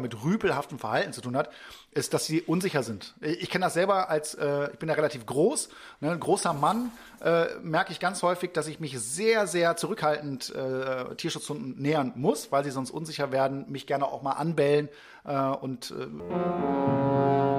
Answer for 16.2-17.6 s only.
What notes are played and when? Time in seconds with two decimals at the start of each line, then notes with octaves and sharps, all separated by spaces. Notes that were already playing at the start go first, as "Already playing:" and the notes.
Already playing: F2
16.30 F3 F#3
16.58 F2 C#3
16.87 C3
17.15 F#3